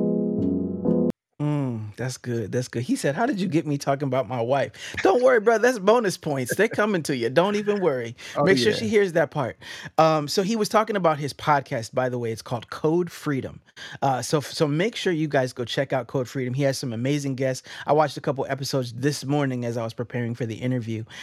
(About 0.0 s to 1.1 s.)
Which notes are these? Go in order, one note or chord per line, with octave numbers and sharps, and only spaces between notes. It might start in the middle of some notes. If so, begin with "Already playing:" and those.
Already playing: F3 G#3 B3
F#2
F3 G#3 B3